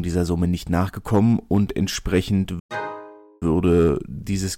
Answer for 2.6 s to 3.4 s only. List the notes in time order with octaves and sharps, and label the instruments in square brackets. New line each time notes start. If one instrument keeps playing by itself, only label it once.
[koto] D#4 G#4 B4 C5 D#5